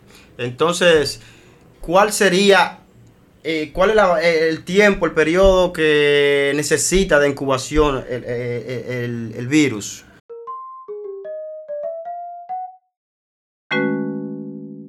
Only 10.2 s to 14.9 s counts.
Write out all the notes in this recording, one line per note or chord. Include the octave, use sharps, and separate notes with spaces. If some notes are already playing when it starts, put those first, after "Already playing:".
A#4
C6
G#4
G4
D#5
D5
E5
F5
F#5
D#3 G#3 A3 C#4 F#4 B4